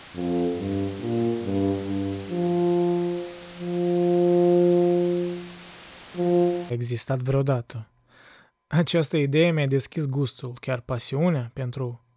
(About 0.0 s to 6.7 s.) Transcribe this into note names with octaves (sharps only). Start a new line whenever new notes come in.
F2
G2
A#2
G2
G2
F3
F3
F3